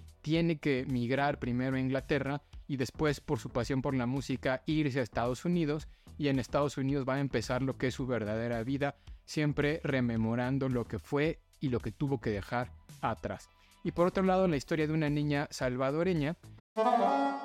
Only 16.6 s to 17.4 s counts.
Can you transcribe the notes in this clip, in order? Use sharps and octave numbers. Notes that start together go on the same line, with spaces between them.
A3
B3
A#3
G3
C#4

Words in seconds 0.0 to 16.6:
tiene que migrar primero a Inglaterra y después por su pasión por la música irse a Estados Unidos y en Estados Unidos va a empezar lo que es su verdadera vida, siempre rememorando lo que fue y lo que tuvo que dejar atrás. Y por otro lado la historia de una niña salvadoreña